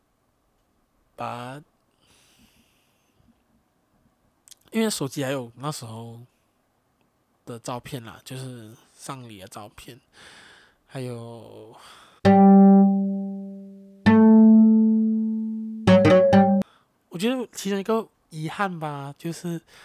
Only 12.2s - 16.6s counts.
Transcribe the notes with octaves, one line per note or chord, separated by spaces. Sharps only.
G3
A3
F#3
D#3
F#3
G3